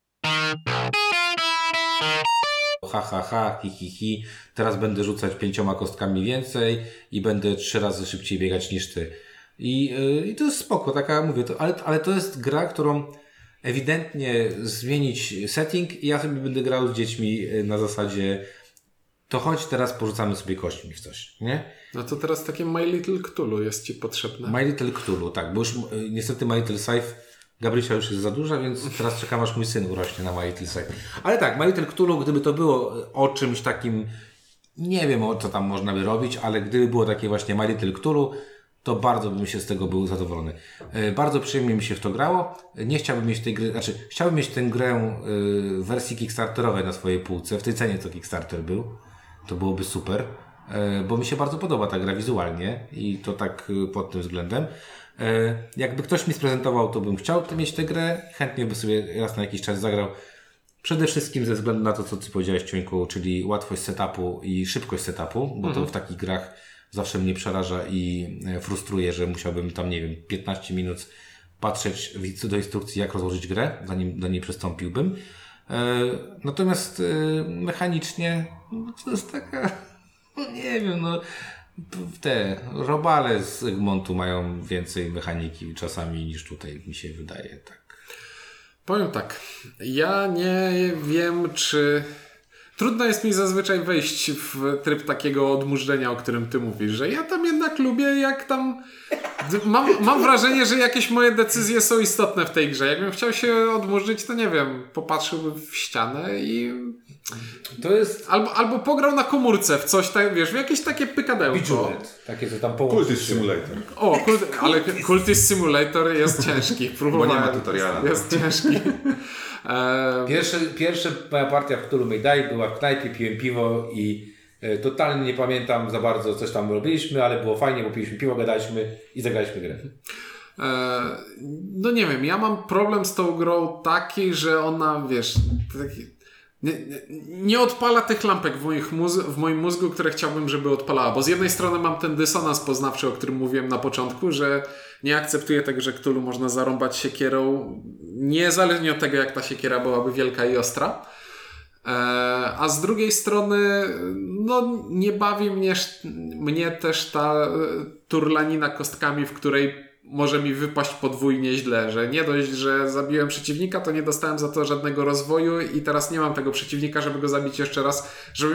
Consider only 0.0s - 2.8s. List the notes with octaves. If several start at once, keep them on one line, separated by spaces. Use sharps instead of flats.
D#3
B1
G#4
F4
E4
E4
D#3
A#5
D5